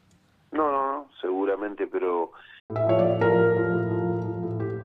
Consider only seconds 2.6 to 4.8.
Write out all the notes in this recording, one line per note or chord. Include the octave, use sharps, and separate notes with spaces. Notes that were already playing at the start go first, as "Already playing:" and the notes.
A2
E5
F3 C#5
D5
A2
F3 A#4
A2
F3
A2
F3
A2
F3
A2
G4